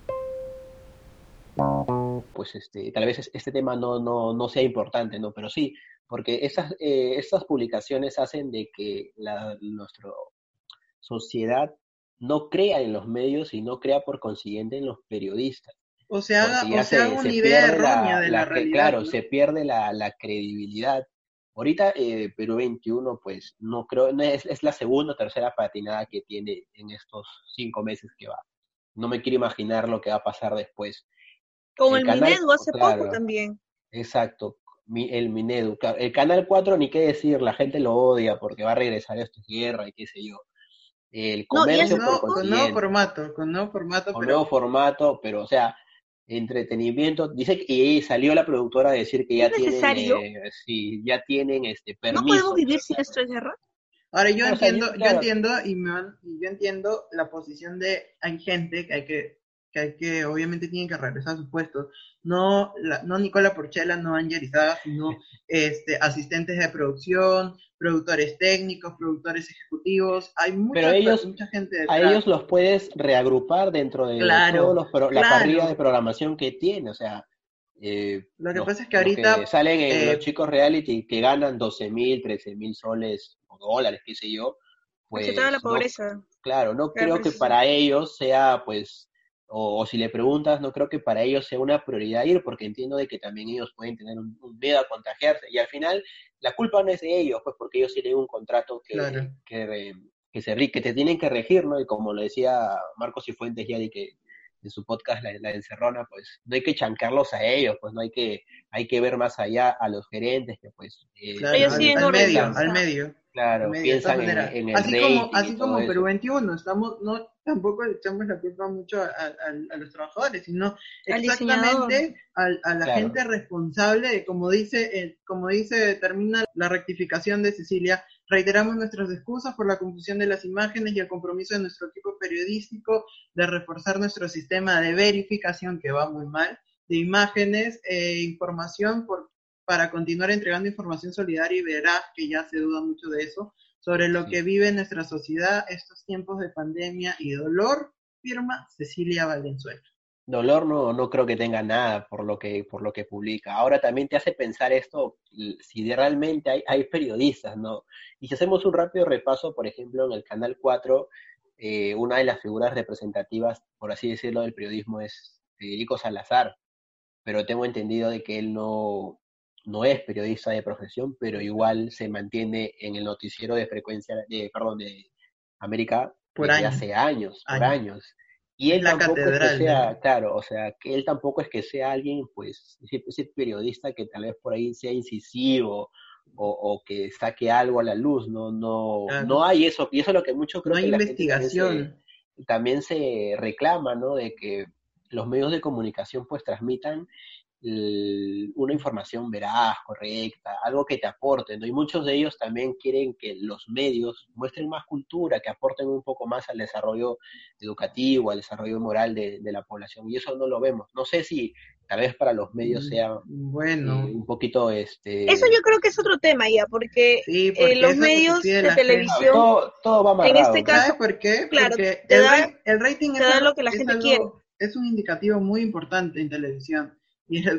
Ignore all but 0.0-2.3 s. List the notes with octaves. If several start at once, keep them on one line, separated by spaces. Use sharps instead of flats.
C5
C#2
B2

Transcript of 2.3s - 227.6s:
pues este, tal vez este tema no, no, no sea importante, ¿no? Pero sí, porque esas, eh, estas publicaciones hacen de que la, nuestra sociedad no crea en los medios y no crea por consiguiente en los periodistas. O sea, o sea una idea errónea de la, realidad. Claro, se pierde la, la credibilidad. Ahorita eh, Perú 21, pues no creo, no es, es la segunda o tercera patinada que tiene en estos cinco meses que va. No me quiero imaginar lo que va a pasar después. Con el, Minedu hace poco también. Exacto, el Minedu. El Canal 4, ni qué decir, la gente lo odia porque va a regresar a esta guerra y qué sé yo. El comercio no, con nuevo formato, con nuevo formato. Con nuevo formato, pero o sea, entretenimiento. Dice que salió la productora a decir que ya tienen, eh, sí, ya tienen este permiso. ¿No podemos vivir sin esto de guerra? Ahora yo entiendo, yo entiendo y, me, y yo entiendo la posición de hay gente que hay que que hay que, obviamente tienen que regresar a sus puestos. No, la, no Nicola Porchela, no Angelizaga, sino este, asistentes de producción, productores técnicos, productores ejecutivos. Hay mucha, mucha gente A ellos los puedes reagrupar dentro de todos la parrilla de programación que tiene, o sea. Eh, lo que pasa es que ahorita. salen en los eh, chicos reality que ganan 12 mil, 13 mil soles o dólares, qué sé yo. Pues, la pobreza. claro, no creo que para ellos sea, pues, o, si le preguntas, no creo que para ellos sea una prioridad ir, porque entiendo de que también ellos pueden tener un, miedo a contagiarse. Y al final, la culpa no es de ellos, pues porque ellos tienen un contrato que, que, que, se, que te tienen que regir, ¿no? Y como lo decía Marcos y Fuentes ya de que en su podcast la, la, encerrona, pues no hay que chancarlos a ellos, pues no hay que, hay que ver más allá a los gerentes que pues eh, ellos al, al medio, al medio. Claro, piensan en, el así como, así como Perú 21, estamos, no, tampoco le echamos la culpa mucho a, los trabajadores, sino exactamente a, la gente responsable de, como dice, como dice, termina la rectificación de Cecilia, reiteramos nuestras excusas por la confusión de las imágenes y el compromiso de nuestro equipo periodístico de reforzar nuestro sistema de verificación, que va muy mal, de imágenes e información por para continuar entregando información solidaria y veraz, que ya se duda mucho de eso, sobre lo que vive nuestra sociedad estos tiempos de pandemia y dolor, firma Cecilia Valenzuela. Dolor no, no creo que tenga nada por lo que, por lo que publica. Ahora también te hace pensar esto, si realmente hay, hay periodistas, ¿no? Y si hacemos un rápido repaso, por ejemplo, en el Canal 4, eh, una de las figuras representativas, por así decirlo, del periodismo es Federico Salazar, pero tengo entendido de que él no, no es periodista de profesión, pero igual se mantiene en el noticiero de frecuencia, de, perdón, de América por desde hace años, por años. Y él tampoco es que sea, claro, o sea, que él tampoco es que sea alguien, pues, ese, periodista que tal vez por ahí sea incisivo o, que saque algo a la luz, no, no, no hay eso, y eso es lo que mucho creo no hay investigación. también se reclama, ¿no? De que los medios de comunicación pues transmitan una información veraz, correcta, algo que te aporte, ¿no? Y muchos de ellos también quieren que los medios muestren más cultura, que aporten un poco más al desarrollo educativo, al desarrollo moral de, la población, y eso no lo vemos. No sé si tal vez para los medios mm, sea bueno. Eh, un poquito este eso yo creo que es otro tema ya porque, eh, los medios de televisión todo, va en este caso por qué? claro porque el, rating es, lo que la gente quiere es un indicativo muy importante en televisión y el